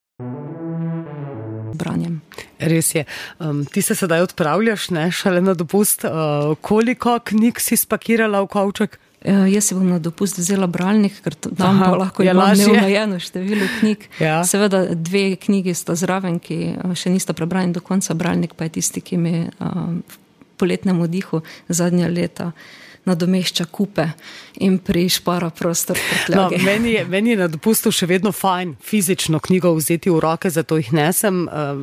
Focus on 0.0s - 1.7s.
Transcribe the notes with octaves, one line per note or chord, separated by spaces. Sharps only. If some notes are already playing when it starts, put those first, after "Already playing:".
B2
D3
E3
D3
C#3
A2